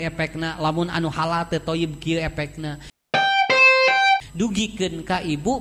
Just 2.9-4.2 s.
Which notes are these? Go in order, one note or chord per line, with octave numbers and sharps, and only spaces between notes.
G5
C5
G5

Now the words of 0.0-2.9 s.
efekna lamun anu halal teu toyib kieu efekna